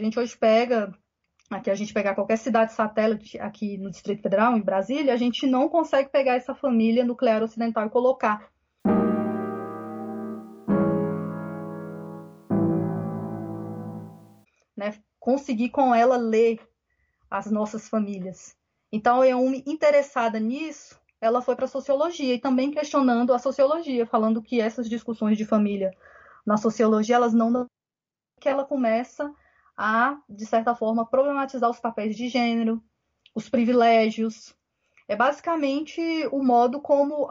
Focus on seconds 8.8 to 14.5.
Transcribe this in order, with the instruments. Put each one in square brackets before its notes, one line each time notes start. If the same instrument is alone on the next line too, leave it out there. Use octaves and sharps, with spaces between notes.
[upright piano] A2 F#3 A#3 D#4 G4
G#2 E3 G#3 C#4
A1 G#2 E3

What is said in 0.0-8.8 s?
a gente hoje pega, aqui a gente pegar qualquer cidade satélite aqui no Distrito Federal, em Brasília, a gente não consegue pegar essa família nuclear ocidental e colocar,